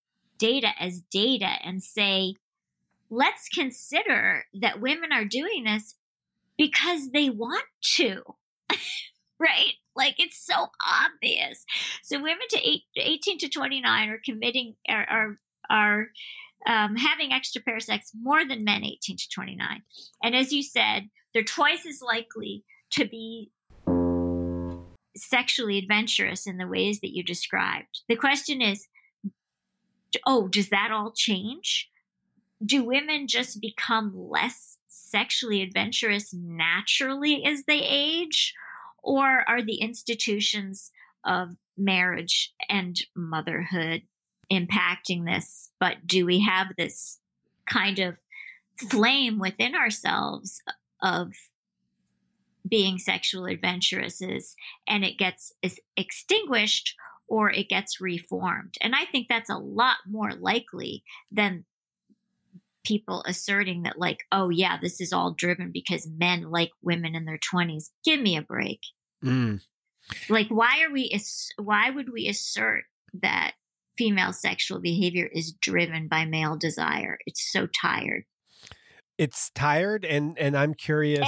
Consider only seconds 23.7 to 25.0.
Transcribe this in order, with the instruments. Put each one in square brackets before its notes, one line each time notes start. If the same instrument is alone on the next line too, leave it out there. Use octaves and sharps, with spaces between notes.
[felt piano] F2